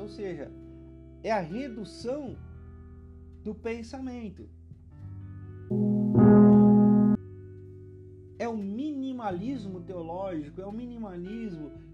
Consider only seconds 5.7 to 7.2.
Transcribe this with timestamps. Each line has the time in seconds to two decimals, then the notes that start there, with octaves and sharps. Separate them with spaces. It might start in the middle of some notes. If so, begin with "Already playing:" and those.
Already playing: B2 G#3
6.15 B2 G#3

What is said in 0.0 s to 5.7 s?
ou seja, é a redução do pensamento.